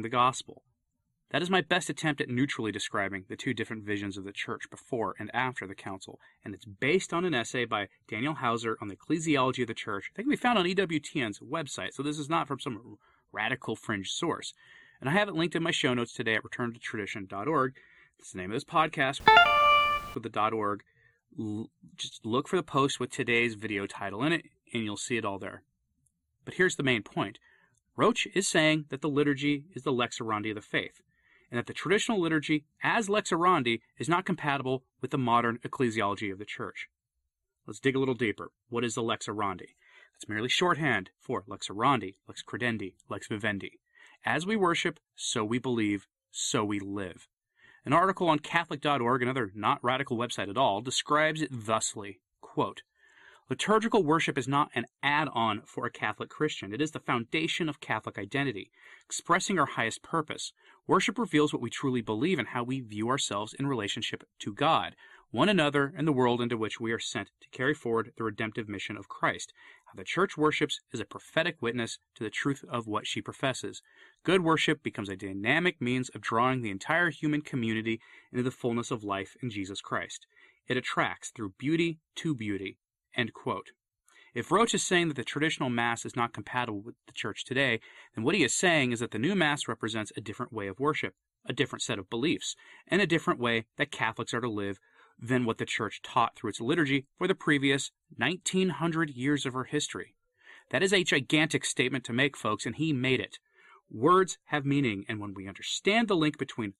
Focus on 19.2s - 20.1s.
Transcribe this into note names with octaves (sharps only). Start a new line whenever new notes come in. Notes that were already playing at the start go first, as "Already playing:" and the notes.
A4
F5
D5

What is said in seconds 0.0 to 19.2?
the gospel. That is my best attempt at neutrally describing the two different visions of the church before and after the council, and it's based on an essay by Daniel Hauser on the ecclesiology of the church. That can be found on EWTN's website, so this is not from some radical fringe source. And I have it linked in my show notes today at returntotradition.org. It's the name of this podcast